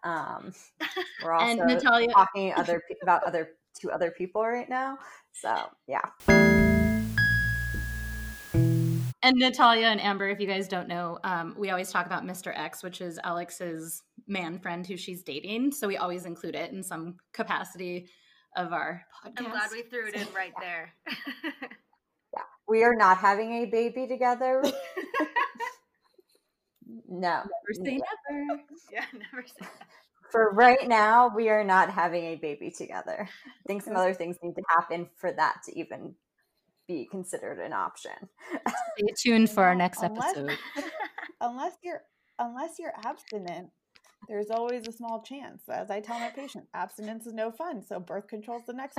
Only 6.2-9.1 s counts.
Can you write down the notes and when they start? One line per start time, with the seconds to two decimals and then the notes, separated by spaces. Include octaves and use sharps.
6.28 E2 F#3 G3 A3 G#6 C7
6.58 A1
7.18 A#1 G#6
7.74 A3
8.54 B2 E3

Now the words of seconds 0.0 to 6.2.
Um, we're also and Natalia- talking other about other two other people right now. So yeah.